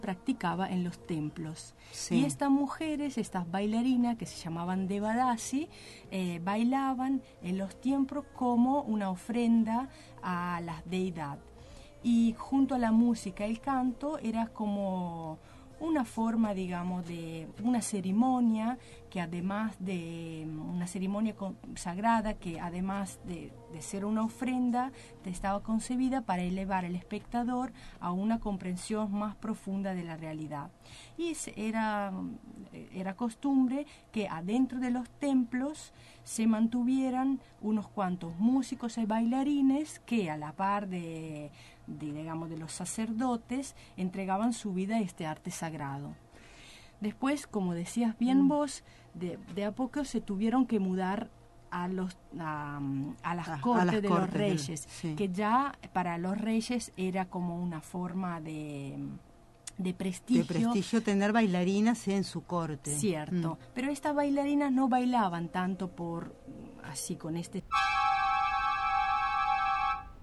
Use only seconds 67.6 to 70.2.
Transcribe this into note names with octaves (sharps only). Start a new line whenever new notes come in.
G5 G#5 C#6 D6 E6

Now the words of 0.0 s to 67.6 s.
practicaba en los templos. Sí. Y estas mujeres, estas bailarinas que se llamaban Devadasi, eh, bailaban en los templos como una ofrenda a la deidad. Y junto a la música el canto era como una forma, digamos, de una ceremonia que además de una ceremonia sagrada que además de, de ser una ofrenda estaba concebida para elevar al espectador a una comprensión más profunda de la realidad. Y era, era costumbre que adentro de los templos se mantuvieran unos cuantos músicos y bailarines que a la par de, de, digamos, de los sacerdotes entregaban su vida a este arte sagrado. Después, como decías bien vos, de, de a poco se tuvieron que mudar a los a, a las A- a cortes las de cortes los de- reyes, sí. que ya para los reyes era como una forma de, de prestigio. De prestigio tener bailarinas en su corte. Cierto, Mm. pero estas bailarinas no bailaban tanto por así con este